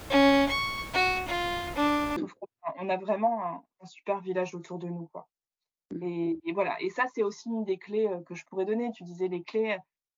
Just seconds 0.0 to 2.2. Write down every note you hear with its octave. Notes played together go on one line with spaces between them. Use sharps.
C#4
C#6
F#4
F4
D4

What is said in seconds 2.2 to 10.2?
trouve qu'on a vraiment un, super village autour de nous. Quoi. Et, voilà. Et ça, c'est aussi une des clés que je pourrais donner. Tu disais les clés.